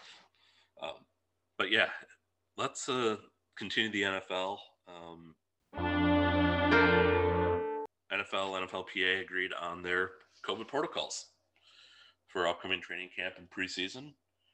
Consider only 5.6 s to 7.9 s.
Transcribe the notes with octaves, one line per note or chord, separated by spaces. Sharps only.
F2 D4
A3 A#4 C5 D5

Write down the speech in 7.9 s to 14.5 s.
NFL, NFLPA agreed on their COVID protocols for upcoming training camp and preseason.